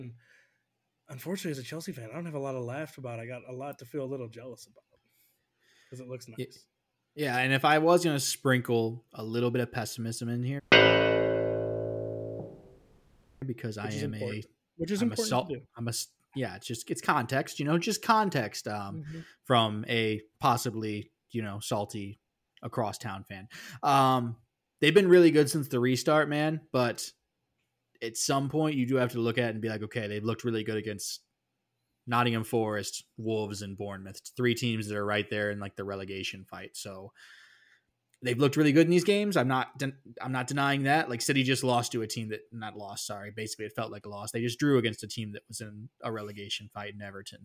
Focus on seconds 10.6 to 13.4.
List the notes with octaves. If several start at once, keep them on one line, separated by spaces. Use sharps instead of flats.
A1 B4 C5 F#5 A#5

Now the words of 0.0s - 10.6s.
And unfortunately, as a Chelsea fan, I don't have a lot to laugh about. I got a lot to feel a little jealous about because it looks nice. Yeah, and if I was going to sprinkle a little bit of pessimism in here,